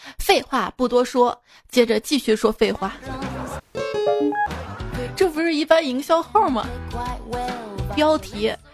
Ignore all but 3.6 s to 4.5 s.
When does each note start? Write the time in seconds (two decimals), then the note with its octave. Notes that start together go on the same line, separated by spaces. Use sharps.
3.75 A4 C5 C#5
3.94 G#4
4.07 D5 F5
4.20 D4
4.32 G#5 G#6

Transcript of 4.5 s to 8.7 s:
这不是一般营销号吗？标题。